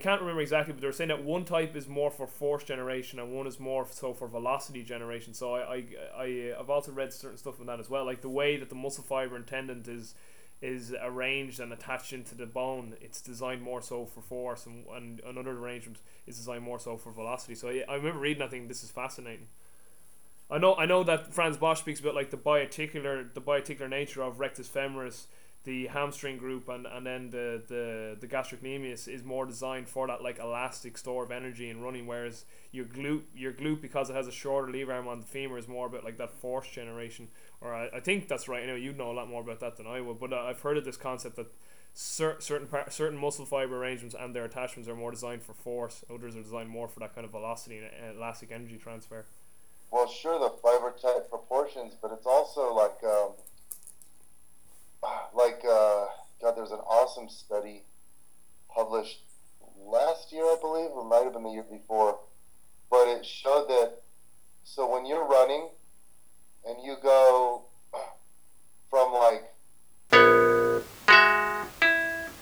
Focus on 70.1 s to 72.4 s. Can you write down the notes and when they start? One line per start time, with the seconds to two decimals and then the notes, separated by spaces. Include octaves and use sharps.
70.13 A#1 B3 C#5
71.08 G#3 F#4 E5
71.82 E4